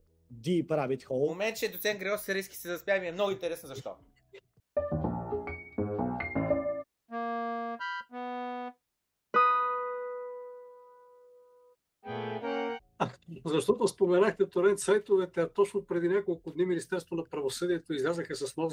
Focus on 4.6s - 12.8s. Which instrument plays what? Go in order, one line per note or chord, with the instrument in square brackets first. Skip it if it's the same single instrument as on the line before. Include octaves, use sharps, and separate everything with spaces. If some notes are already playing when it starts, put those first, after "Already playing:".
[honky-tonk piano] D5
D#2
A#1
G#4
C#7
G#2
B1
C7
A1
D5
[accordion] A#3
B5 F6 G6
B3
[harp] B4 D#6
[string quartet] A#2 B3 [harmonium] A3 G#4 G5
[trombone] A#3 [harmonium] C#4 [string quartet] F#5 G5 A#5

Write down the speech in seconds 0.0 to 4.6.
deep rabbit hole. В момент, че доцент Грел се риски се заспя ми е много интересно защо.